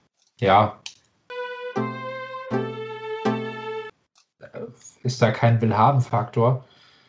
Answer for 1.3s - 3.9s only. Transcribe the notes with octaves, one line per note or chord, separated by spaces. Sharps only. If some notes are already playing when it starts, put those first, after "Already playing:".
Already playing: B4
B2 A3 C4 G4 C5
B2 A3 C4 G4 A4
B2 A3 C4 G4